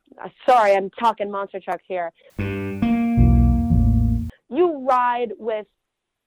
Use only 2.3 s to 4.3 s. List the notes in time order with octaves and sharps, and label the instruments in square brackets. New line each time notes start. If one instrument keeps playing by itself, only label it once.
[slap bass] G2
A#3
[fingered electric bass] B1 E2 E3
A1 E2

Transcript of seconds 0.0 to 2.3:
uh, sorry, I'm talking monster trucks here.